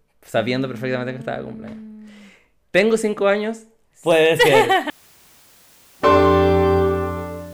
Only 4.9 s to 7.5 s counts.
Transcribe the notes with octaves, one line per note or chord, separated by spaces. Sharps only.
F2 D4 G4 A4 D5 C6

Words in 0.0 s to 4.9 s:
Sabiendo perfectamente que estaba de cumpleaños. Tengo cinco años, puede ser.